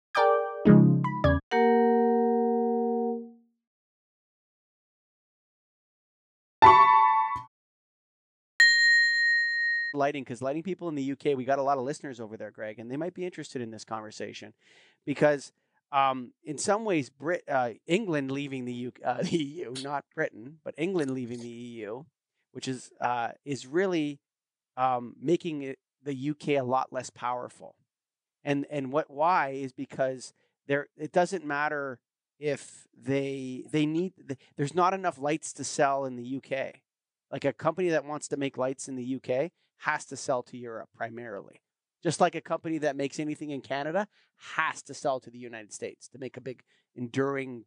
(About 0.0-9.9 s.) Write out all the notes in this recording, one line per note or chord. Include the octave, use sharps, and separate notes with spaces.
G#4 A#4 D5 G5 D6 G6
C#3 F3 G#3 D#4
B5
E2 C#3 D5 G#6
A#3 G4 A#4 F#5
A5 B5 C#6
A#6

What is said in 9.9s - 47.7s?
lighting because lighting people in the uk we got a lot of listeners over there greg and they might be interested in this conversation because um, in some ways Brit, uh, england leaving the, U- uh, the eu not britain but england leaving the eu which is uh, is really um, making it, the uk a lot less powerful and and what why is because there it doesn't matter if they they need there's not enough lights to sell in the UK. Like a company that wants to make lights in the UK has to sell to Europe primarily. Just like a company that makes anything in Canada has to sell to the United States to make a big enduring